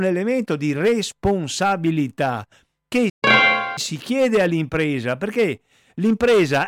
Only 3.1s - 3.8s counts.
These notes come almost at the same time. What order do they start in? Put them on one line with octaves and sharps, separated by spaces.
C#5 G5 F5 C5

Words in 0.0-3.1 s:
elemento di responsabilità che